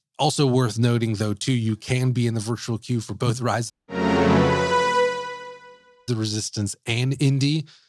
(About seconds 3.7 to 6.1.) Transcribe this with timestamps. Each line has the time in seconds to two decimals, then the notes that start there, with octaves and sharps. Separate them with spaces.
3.88 F2 C#3 F#3 A3 A#4 A#5
4.23 B4 B5